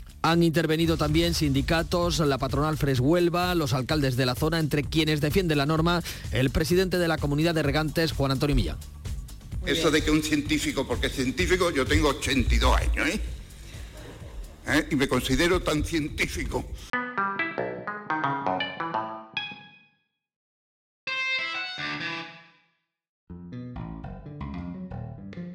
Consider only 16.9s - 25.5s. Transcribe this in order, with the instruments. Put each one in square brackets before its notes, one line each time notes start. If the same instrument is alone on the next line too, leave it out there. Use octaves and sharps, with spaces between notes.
[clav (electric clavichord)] B3
G3
E4
B1
G#3
D#3
C#3
F#2
D5
E3
A2
G#5
[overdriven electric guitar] C5
E4
F#5
D2
E3
[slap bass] F2
B2
A1
F#1
D3
C#2
F2
F#3
D#1
G2
F3